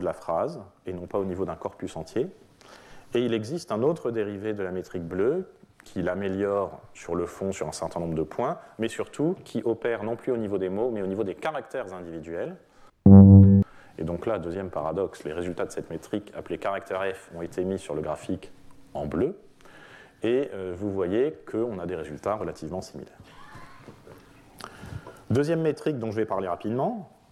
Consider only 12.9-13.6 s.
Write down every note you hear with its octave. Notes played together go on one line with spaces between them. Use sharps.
G2